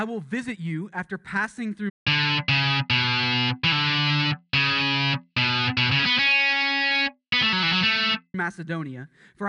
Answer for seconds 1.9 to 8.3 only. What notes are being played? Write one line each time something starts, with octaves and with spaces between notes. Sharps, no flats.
D3
C#3
B2
E3
D3
C#3
B2
B2
C#3
C#4
B3
C#4
B3
A3
F#3
E3
F#3
A3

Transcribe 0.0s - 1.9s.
will visit you after passing through